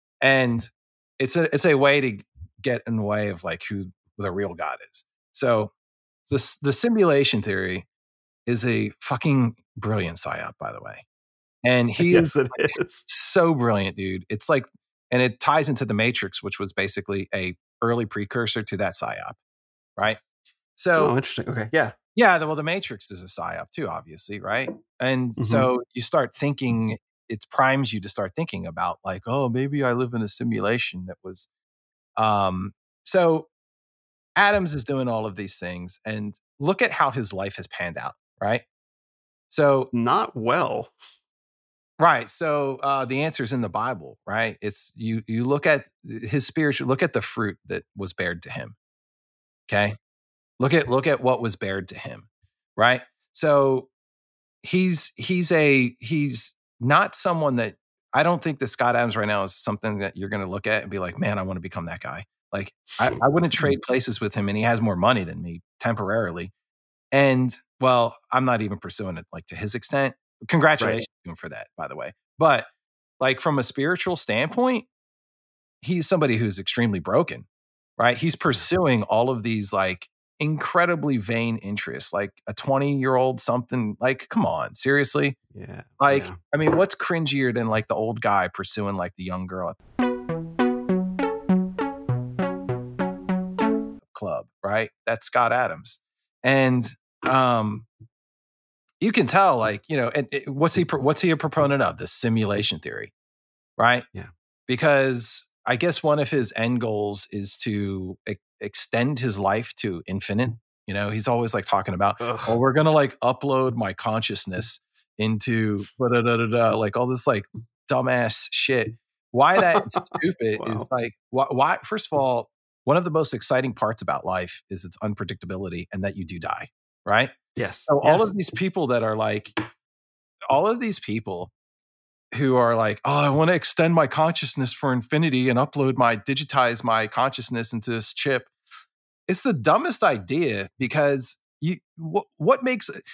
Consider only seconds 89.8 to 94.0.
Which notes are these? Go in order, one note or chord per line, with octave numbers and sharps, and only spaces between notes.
B3 F#4 B4
E3
B3 F#4 B4
F#3
C#4 A4
F#3
C#4 A4
B2
F#3 C#4
B2
F#3 C#4
F#3
A3 C#4 A4